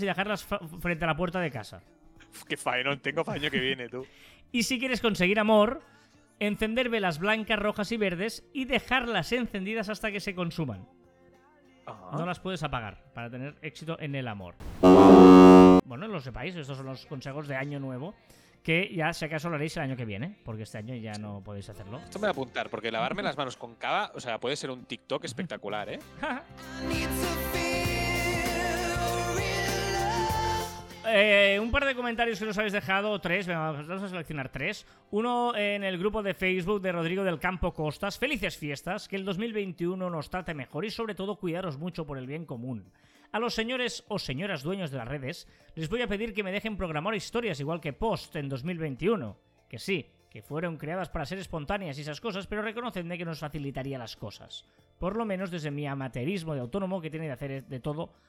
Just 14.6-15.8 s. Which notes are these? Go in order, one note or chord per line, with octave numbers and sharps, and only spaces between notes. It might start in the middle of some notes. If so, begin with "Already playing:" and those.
F#2
G2
F#2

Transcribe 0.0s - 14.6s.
dejarlas frente a la puerta de casa. Qué faenón tengo para el año que viene, tú. Y si quieres conseguir amor, encender velas blancas, rojas y verdes y dejarlas encendidas hasta que se consuman. No las puedes apagar para tener éxito en el amor.